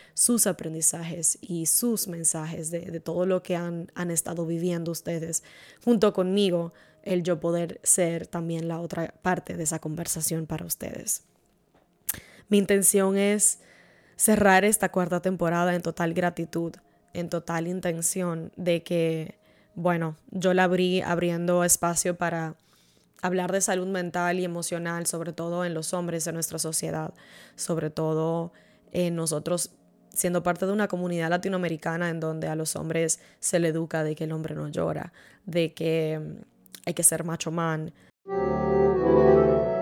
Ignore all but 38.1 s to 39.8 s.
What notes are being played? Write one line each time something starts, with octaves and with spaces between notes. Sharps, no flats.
D2 C3 F#3 G4
D2 C3 E3 F#4
E4
F#4
G4
A4
E5
F#3